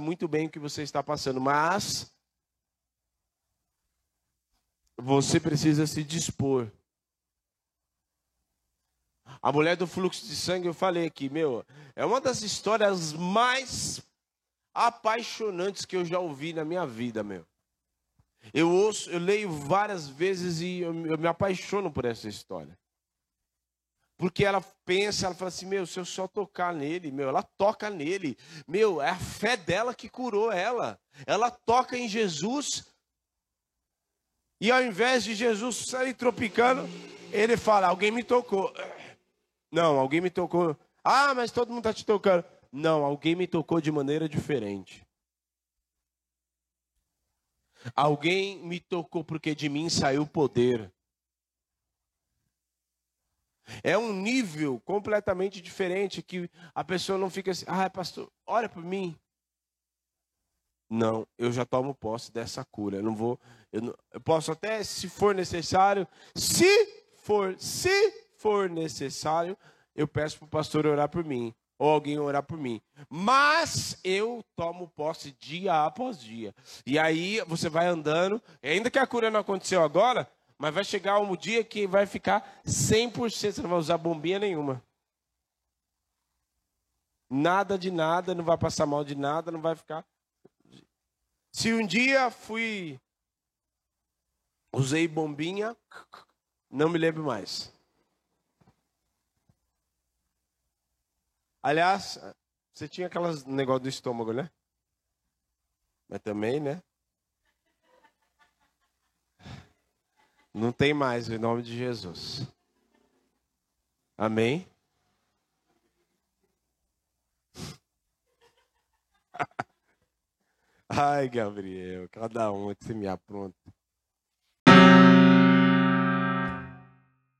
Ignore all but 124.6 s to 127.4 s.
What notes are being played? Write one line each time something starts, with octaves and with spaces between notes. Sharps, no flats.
C3 F#3 C4